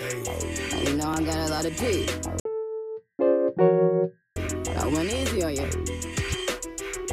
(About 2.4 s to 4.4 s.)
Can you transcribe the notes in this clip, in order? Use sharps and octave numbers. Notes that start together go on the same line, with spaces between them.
A4
C#4 F4 G#4 C5 D5
E3 F3 F#4 A#4 C#5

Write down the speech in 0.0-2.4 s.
You know I got a lot of pee.